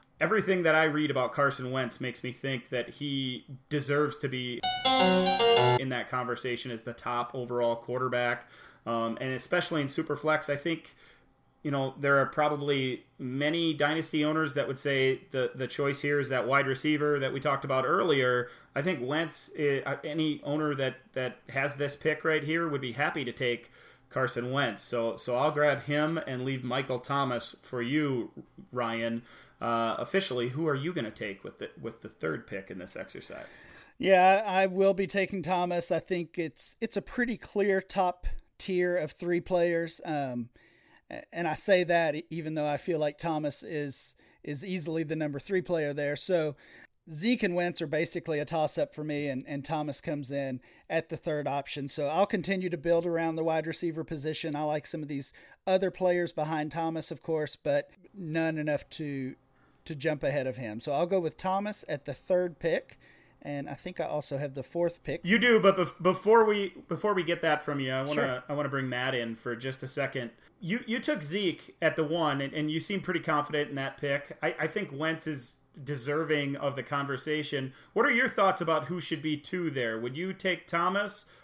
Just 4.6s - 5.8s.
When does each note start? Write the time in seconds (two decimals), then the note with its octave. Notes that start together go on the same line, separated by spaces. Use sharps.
4.63 F#5
4.85 C4
5.00 F#3
5.26 G5
5.40 A#3
5.57 B2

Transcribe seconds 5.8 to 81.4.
in that conversation as the top overall quarterback. Um, and especially in superflex i think you know, there are probably many dynasty owners that would say the the choice here is that wide receiver that we talked about earlier. I think Wentz, eh, uh, any owner that that has this pick right here would be happy to take Carson Wentz. So so I'll grab him and leave Michael Thomas for you, Ryan. Uh, officially, who are you going to take with the with the third pick in this exercise? Yeah, I will be taking Thomas. I think it's it's a pretty clear top tier of three players. Um, and I say that even though I feel like Thomas is is easily the number three player there. So Zeke and Wentz are basically a toss up for me, and, and Thomas comes in at the third option. So I'll continue to build around the wide receiver position. I like some of these other players behind Thomas, of course, but none enough to to jump ahead of him. So I'll go with Thomas at the third pick and I think I also have the fourth pick. You do, but bef- before we before we get that from you, I want to sure. I want to bring Matt in for just a second. You you took Zeke at the one, and, and you seem pretty confident in that pick. I, I think Wentz is deserving of the conversation. What are your thoughts about who should be two there? Would you take Thomas?